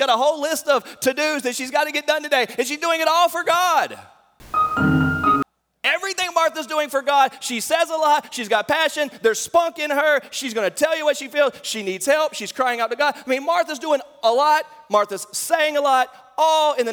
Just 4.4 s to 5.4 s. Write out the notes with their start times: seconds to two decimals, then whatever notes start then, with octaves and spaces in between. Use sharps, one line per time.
4.54 D#6
4.77 F2 D#3 F6
5.00 F6
5.24 C#3 D#6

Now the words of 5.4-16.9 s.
Everything Martha's doing for God, she says a lot. She's got passion. There's spunk in her. She's going to tell you what she feels. She needs help. She's crying out to God. I mean, Martha's doing a lot. Martha's saying a lot, all in the